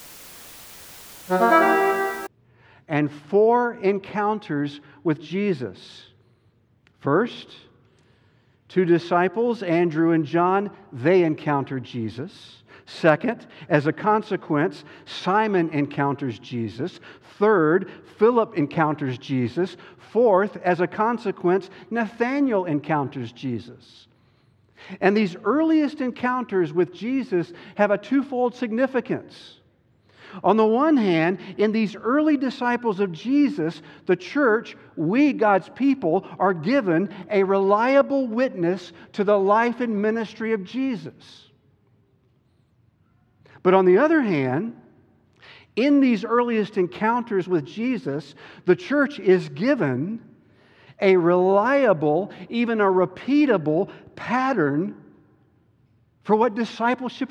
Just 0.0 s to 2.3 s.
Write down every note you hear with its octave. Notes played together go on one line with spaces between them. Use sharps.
F#3
A#3
E4
G4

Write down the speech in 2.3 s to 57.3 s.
and four encounters with Jesus. First, two disciples, Andrew and John, they encountered Jesus. Second, as a consequence, Simon encounters Jesus. Third, Philip encounters Jesus. Fourth, as a consequence, Nathanael encounters Jesus. And these earliest encounters with Jesus have a twofold significance. On the one hand, in these early disciples of Jesus, the church, we, God's people, are given a reliable witness to the life and ministry of Jesus. But on the other hand, in these earliest encounters with Jesus, the church is given a reliable, even a repeatable pattern for what discipleship